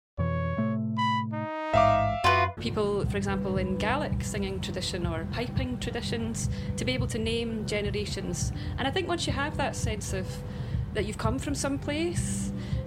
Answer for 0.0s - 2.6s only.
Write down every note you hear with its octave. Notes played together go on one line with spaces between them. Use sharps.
F2 B2 E3 C#5
A2 C3 A3
B5
D#4
A1 G#2 E5 F5 D6
F#2 F4 F#4 B4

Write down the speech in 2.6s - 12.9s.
people, for example, in Gaelic singing tradition or piping traditions, to be able to name generations. And I think once you have that sense of that you've come from some place,